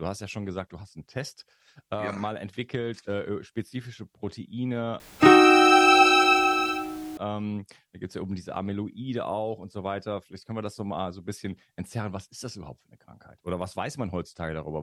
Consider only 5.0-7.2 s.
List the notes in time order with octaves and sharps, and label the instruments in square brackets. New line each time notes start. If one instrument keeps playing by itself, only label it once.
[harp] D#4 F#4 [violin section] G5 E6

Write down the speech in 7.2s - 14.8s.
Ähm, da geht's ja um diese Amyloide auch und so weiter. Vielleicht können wir das so mal so ein bisschen entzerren. Was ist das überhaupt für eine Krankheit? Oder was weiß man heutzutage darüber?